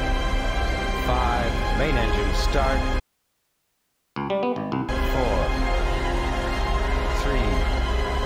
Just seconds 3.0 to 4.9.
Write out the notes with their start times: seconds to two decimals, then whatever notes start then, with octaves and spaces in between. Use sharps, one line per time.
4.16 C#2
4.30 G3
4.43 B3
4.56 G#1
4.72 C2